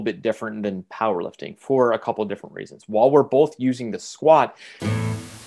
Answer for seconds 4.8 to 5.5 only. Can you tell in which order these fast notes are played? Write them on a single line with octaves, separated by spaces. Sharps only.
E3 A2 E2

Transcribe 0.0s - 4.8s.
bit different than powerlifting for a couple of different reasons. While we're both using the squat,